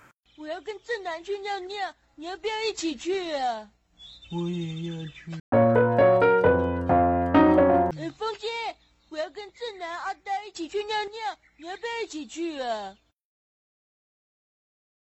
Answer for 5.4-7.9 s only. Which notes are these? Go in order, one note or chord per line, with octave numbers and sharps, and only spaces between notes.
A#2 C#5
B4
F#3 C#5
A#4
F2 B4
F2 F4
F#3 D#4
C#4
F4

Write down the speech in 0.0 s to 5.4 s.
我要跟正南去尿尿，你要不要一起去啊？我也要去。